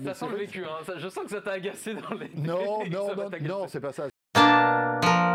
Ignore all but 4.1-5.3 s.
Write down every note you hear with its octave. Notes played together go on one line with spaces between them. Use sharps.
B2 A#3 D4 A5
F3 A#4